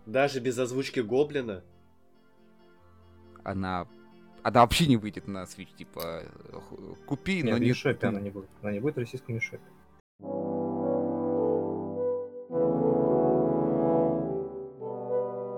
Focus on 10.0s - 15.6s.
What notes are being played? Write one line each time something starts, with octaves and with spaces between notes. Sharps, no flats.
G2 E3 G3 B3 C#4
C#4
A4
B4
D2 C#3 E3 B3 B4
A4
F#4
G4
B2 G3 B3 A4
B4